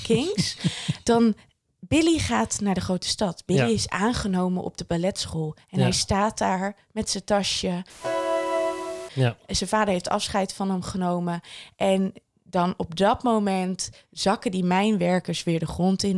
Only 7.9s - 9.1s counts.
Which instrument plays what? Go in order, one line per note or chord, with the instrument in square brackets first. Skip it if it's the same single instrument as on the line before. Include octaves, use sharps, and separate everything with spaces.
[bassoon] E4 [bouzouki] F#4 C#5 [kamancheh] E5 [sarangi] B5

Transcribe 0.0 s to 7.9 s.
Kings. dan Billy gaat naar de grote stad. Billy Ja. is aangenomen op de balletschool. En Ja. hij staat daar met zijn tasje.